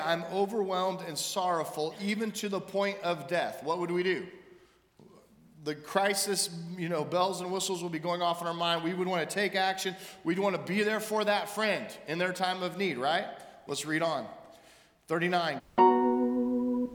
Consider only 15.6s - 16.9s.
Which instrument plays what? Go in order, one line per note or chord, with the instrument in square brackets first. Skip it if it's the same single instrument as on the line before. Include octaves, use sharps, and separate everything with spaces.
[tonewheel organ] B3 [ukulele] F#4 A#5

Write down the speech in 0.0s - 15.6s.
I'm overwhelmed and sorrowful, even to the point of death. What would we do? The crisis, you know, bells and whistles will be going off in our mind. We would want to take action. We'd want to be there for that friend in their time of need, right? Let's read on. 39,